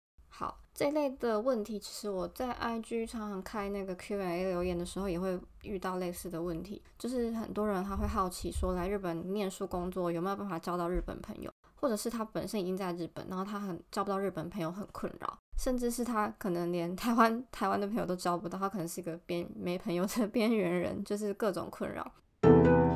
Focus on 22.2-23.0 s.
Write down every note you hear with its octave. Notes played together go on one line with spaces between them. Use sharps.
E2 C3 E3 A4
B4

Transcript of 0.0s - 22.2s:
好，这类的问题，其实我在 IG 常常开那个 Q&A 留言的时候，也会遇到类似的问题，就是很多人他会好奇说，来日本念书工作有没有办法交到日本朋友？或者是他本身已经在日本，然后他很交不到日本朋友，很困扰，甚至是他可能连台湾台湾的朋友都交不到，他可能是一个边没朋友的边缘人，就是各种困扰。